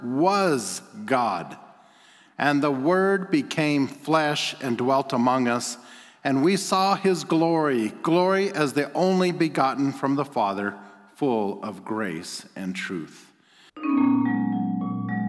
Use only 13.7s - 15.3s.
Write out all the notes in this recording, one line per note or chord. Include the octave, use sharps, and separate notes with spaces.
D#4
C#4
B3
A#2 A#3
F#3 G#3
F#3
A#2
F#3 G#3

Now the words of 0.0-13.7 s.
was God. And the Word became flesh and dwelt among us, and we saw his glory, glory as the only begotten from the Father full of grace and truth.